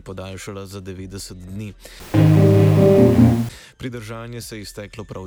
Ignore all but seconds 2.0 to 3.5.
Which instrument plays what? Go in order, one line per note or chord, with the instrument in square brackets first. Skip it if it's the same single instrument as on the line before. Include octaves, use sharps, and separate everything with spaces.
[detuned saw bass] G#2 [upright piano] D#3
[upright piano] G3
D#3
G3
[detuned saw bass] F2 [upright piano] A#2
[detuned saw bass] F2
[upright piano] A#2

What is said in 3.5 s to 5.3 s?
Pridržanje se je izteklo prav